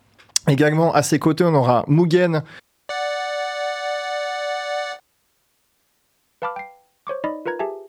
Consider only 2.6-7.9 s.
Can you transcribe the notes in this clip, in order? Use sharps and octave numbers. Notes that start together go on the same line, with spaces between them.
D5 F#5
B4 F5 A5 B5 D6 F6
G5 C7
C5 C#5 C#6 D6
D#4 D5 D#5 B5
F4 A#4 B4 A#5 G#6
G4 G#4 E5 G#5 A5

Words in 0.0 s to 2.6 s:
Également, à ses côtés, on aura Mugen,